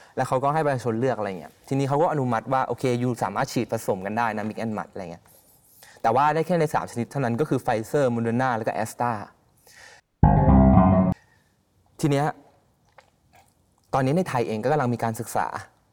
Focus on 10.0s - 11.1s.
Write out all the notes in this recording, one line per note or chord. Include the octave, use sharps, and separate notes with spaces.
G1
C3
C2
F#2
F#3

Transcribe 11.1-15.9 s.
ทีเนี้ยตอนนี้ในไทยเองก็กำลังมีการศึกษา